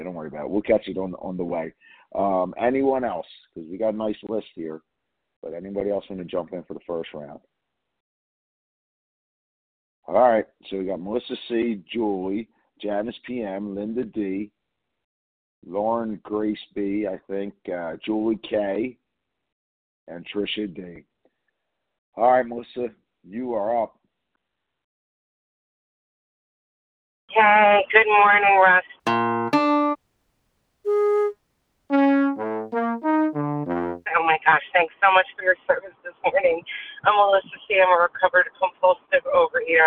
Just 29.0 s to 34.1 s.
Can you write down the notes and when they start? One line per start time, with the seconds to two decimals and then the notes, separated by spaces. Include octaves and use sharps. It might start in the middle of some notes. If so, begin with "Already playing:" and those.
29.07 A#2
29.53 D4
30.85 G#4
31.90 C#4
32.38 A2
32.73 A#3
33.02 D#4
33.34 D3
33.66 F2